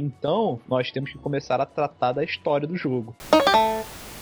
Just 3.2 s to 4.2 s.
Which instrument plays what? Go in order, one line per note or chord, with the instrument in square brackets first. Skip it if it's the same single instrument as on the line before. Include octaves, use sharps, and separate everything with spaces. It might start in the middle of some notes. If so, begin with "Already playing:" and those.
[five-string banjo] D#4
C#5
G4
A3